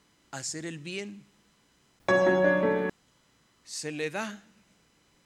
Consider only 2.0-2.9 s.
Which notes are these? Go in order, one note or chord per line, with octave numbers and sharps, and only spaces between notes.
F#3 C#5
F#3
D4
A3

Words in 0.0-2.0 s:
a hacer el bien.